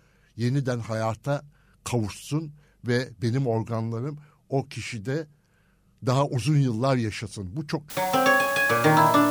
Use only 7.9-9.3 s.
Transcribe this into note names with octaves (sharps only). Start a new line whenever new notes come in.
F#3
C4
C#5
G#5
G#5
A#2
D#3
E4
D4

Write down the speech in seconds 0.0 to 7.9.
yeniden hayata kavuşsun ve benim organlarım o kişide daha uzun yıllar yaşasın. Bu çok